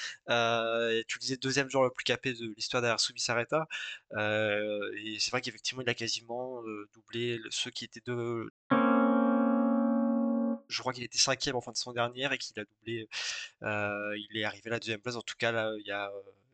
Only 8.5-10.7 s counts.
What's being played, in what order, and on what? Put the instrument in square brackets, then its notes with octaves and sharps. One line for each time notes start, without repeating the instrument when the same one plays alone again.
[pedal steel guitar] A#3 C4 C#4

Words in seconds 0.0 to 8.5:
Euh, tu disais deuxième joueur le plus capé de l'histoire derrière Subisareta, euh, et c'est vrai qu'effectivement il a quasiment euh, doublé ceux qui étaient deux.